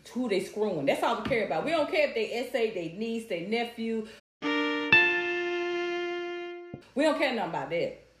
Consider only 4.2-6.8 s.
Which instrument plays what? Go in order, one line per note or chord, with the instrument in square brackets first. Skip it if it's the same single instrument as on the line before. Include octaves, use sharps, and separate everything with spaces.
[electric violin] D4 A#4
[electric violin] F4 [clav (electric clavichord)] A5